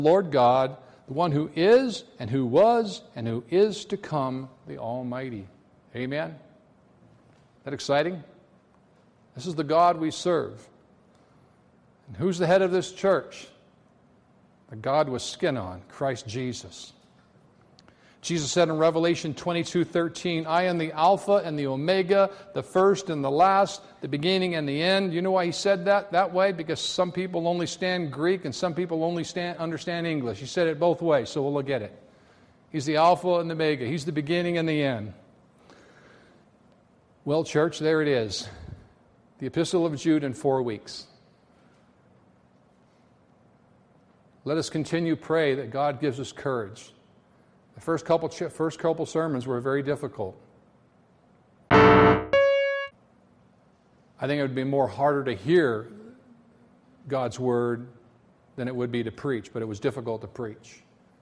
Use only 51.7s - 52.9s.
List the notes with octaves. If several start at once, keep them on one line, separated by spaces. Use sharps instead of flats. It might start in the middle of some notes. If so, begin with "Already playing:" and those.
B1 G2 A4
C#5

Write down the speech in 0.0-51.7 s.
Lord God, the one who is, and who was, and who is to come, the Almighty. Amen? That exciting? This is the God we serve. And who's the head of this church? The God with skin on, Christ Jesus. Jesus said in Revelation 22 13, I am the Alpha and the Omega, the first and the last, the beginning and the end. You know why he said that that way? Because some people only stand Greek and some people only stand, understand English. He said it both ways, so we'll get it. He's the Alpha and the Omega, He's the beginning and the end. Well, church, there it is. The Epistle of Jude in four weeks. Let us continue pray that God gives us courage the first couple, first couple sermons were very difficult.